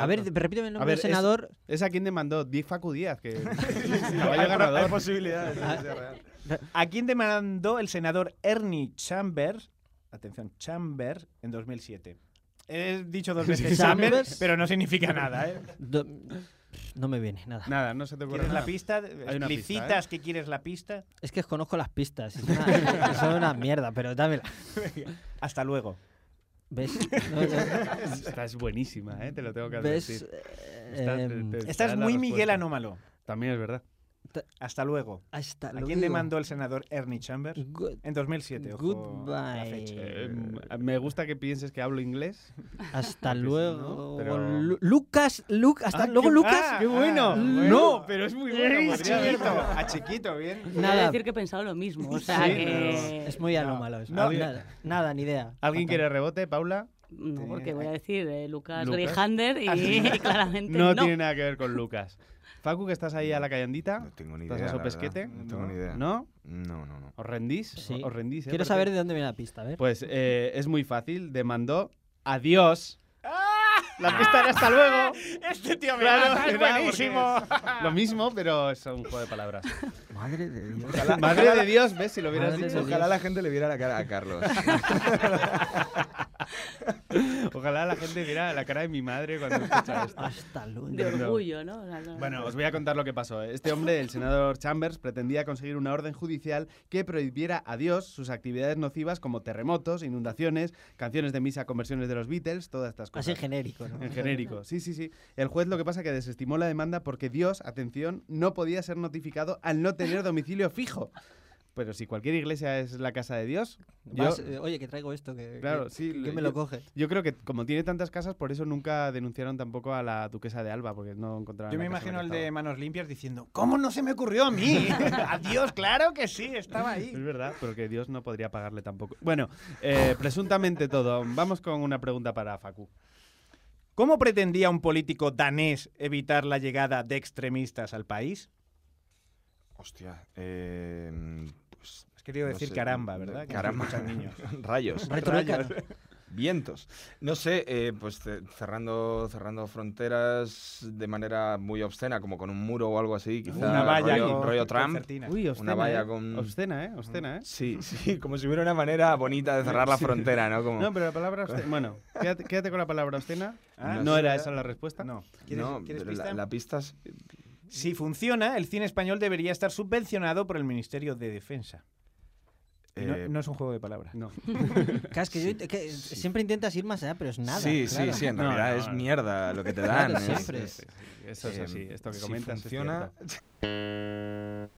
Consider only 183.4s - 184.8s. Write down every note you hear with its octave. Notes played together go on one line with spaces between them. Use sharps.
G#2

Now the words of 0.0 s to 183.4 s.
A ver, repíteme el A nombre ver, del senador. Es, es a quien demandó Di Facu Díaz, que Hay- caballo ganador. hay posibilidades sea real. ¿A quién demandó el senador Ernie Chambers? Atención, Chambers en 2007. He dicho dos veces Chambers. Chambers, pero no significa nada, ¿eh? Do- No me viene nada. Nada, no se te ocurre ¿Quieres la nada. pista? Una pista, ¿Explicitas que quieres la pista? Es que conozco las pistas. Es una, son una mierda, pero dámela. Hasta luego. ¿Ves? No, no, Esta es buenísima, ¿eh? te lo tengo que ¿Ves? advertir. Eh, Esta- em, te- te- Esta te es la muy Miguel respuesta. Anómalo. También es verdad. Hasta luego. Hasta ¿A luego. quién demandó el senador Ernie Chambers? Good- En 2007, ojo la Goodbye. fecha. Eh, me gusta que pienses que hablo inglés. Hasta luego. ¿no? Pero- Lu- Lucas, Luc- hasta Ah, luego qué- Lucas. ah, qué bueno. Ah, No, pero es muy bueno. Chiquito, a chiquito, bien. Nada. decir que he pensado lo mismo. O sea Sí, que. Es muy a lo No, malo eso. no. nada, nada, ni idea. ¿Alguien Fatal. quiere rebote, Paula? No, porque voy a decir eh, Lucas, Lucas. Grijander y, y claramente No, no. tiene nada que ver con Lucas. Facu, que estás ahí a la callandita. No tengo ni ¿Estás idea. a su la verdad. pesquete? No tengo ni idea. ¿No? No, no, no. ¿Os rendís? Sí. ¿Os rendís? eh? Quiero Porque- saber de dónde viene la pista, a ver. Pues eh, es muy fácil. Demandó a Dios. ¡Ah! La pista era hasta luego. Este tío me Claro, mata, es buenísimo. es Lo mismo, pero es un juego de palabras. Madre de Dios. Madre de Dios, ¿ves? Si lo hubieras Madre dicho. Ojalá la gente le viera la cara a Carlos. Ojalá la gente viera la cara de mi madre cuando escucha esto. Hasta luego. De orgullo, ¿no? Bueno, os voy a contar lo que pasó. Este hombre, el senador Chambers, pretendía conseguir una orden judicial que prohibiera a Dios sus actividades nocivas como terremotos, inundaciones, canciones de misa con versiones de los Beatles, todas estas cosas. Así en genérico, ¿no? En genérico, sí, sí, sí. El juez lo que pasa es que desestimó la demanda porque Dios, atención, no podía ser notificado al no tener domicilio fijo. Pero si cualquier iglesia es la casa de Dios, yo, Vas, eh, oye, que traigo esto, que, Claro, que- sí, que me yo- lo coge. yo creo que como tiene tantas casas, por eso nunca denunciaron tampoco a la duquesa de Alba, porque no encontraron Yo me imagino que de manos limpias diciendo, ¿cómo no se me ocurrió a mí? Adiós, claro que sí, estaba ahí. Es verdad, porque Dios no podría pagarle tampoco. Bueno, eh, presuntamente todo. Vamos con una pregunta para Facu. ¿Cómo pretendía un político danés evitar la llegada de extremistas al país? Hostia. Eh, pues, Has querido no decir sé, caramba, ¿verdad? Caramba. niños. Rayos. Retruécano. Vientos. No sé, eh, pues ce- cerrando, cerrando fronteras de manera muy obscena, como con un muro o algo así, quizá Una valla rollo, con- rollo Trump. Uy, obscena, valla ¿eh? con- Obscena, ¿eh? Obscena, ¿eh? Sí, sí, como si hubiera una manera bonita de cerrar la frontera, ¿no? Como, No, pero la palabra obscena... Bueno, quédate, quédate con la palabra obscena. Ah, no era esa la respuesta. No. ¿Quieres, no, quieres pero la- pista? La, pista es- Si funciona, el cine español debería estar subvencionado por el Ministerio de Defensa. No, Eh, no es un juego de palabras. No. Claro, es que yo siempre intentas ir más allá, pero es nada. sí, claro. sí, sí, en No, realidad no, es no. mierda lo que te Claro, dan. es- siempre. es- Eso es eh, así. Esto que si comentas funciona,